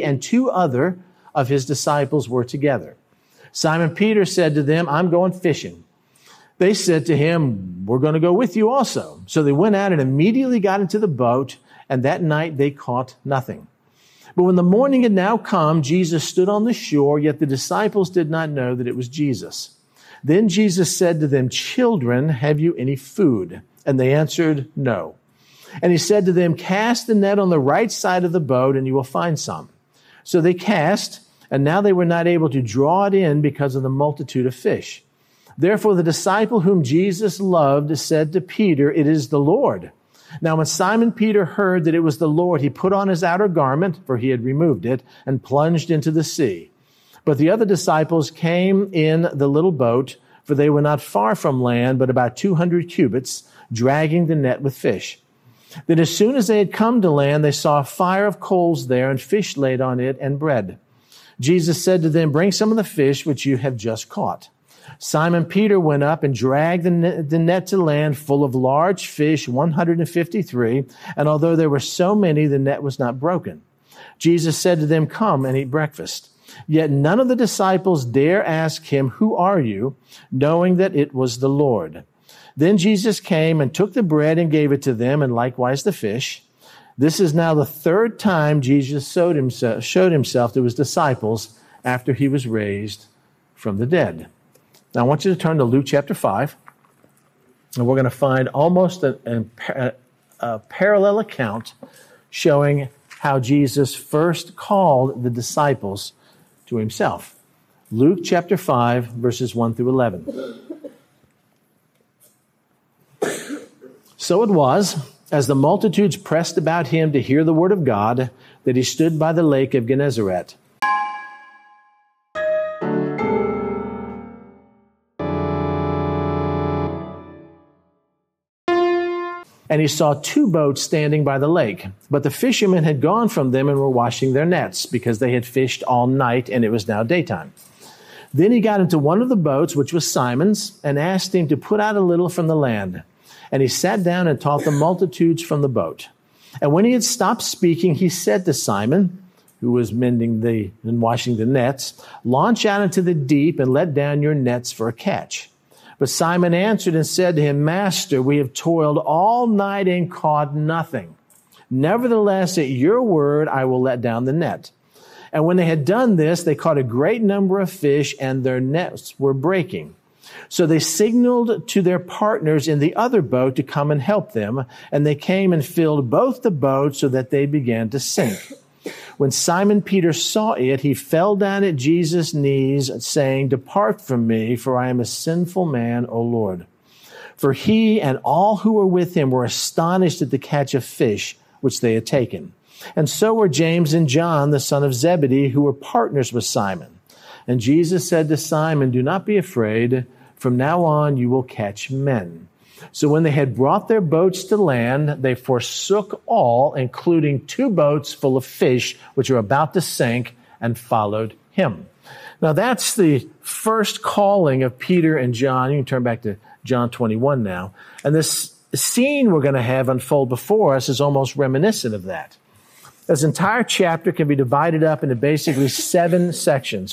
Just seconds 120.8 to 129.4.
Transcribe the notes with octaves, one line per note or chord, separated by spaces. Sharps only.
G#5 C6 G#6
D#5 G#6 A#6
D3 F#3 A3
D#1 C3 G#3 A4 C7
F2 D3 F#3 E4 G#4 D5
F4